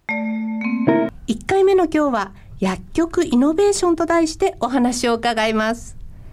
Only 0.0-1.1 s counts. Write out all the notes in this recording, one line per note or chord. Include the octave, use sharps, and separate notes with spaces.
A3 D5
A#3 C4
E4 A#4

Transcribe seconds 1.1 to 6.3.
1回目の今日は薬局イノベーションと題してお話を伺います。